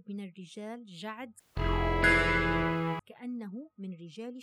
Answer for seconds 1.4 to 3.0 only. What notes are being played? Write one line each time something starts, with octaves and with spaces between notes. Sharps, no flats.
F1 E4 G#4
E3 F#6 G#6 C7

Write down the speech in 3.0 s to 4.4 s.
كأنه من رجال